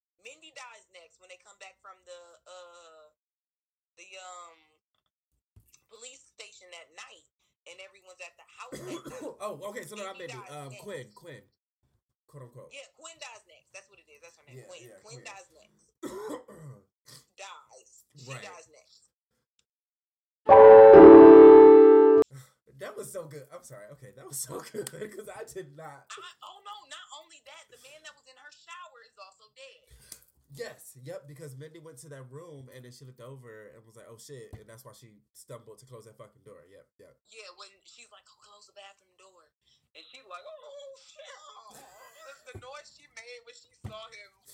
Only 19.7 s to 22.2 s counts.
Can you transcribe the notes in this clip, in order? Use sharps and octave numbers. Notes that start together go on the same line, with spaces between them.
A4 C#5 G5 B5
D4 E4 G4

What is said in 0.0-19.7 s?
Mindy dies next when they come back from the uh the um police station that night, and everyone's at the house. Oh, okay. So no, I Mindy meant um next. Quinn. Quinn. Quote unquote. Yeah, Quinn dies next. That's what it is. That's her name. Yeah, Quinn. yeah, Quinn Quinn. dies next. Dies. She Right. dies next.